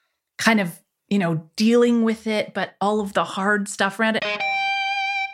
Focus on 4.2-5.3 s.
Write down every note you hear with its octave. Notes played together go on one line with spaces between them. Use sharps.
G#4 D#5
G5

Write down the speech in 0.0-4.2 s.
kind of you know, dealing with it, but all of the hard stuff around it.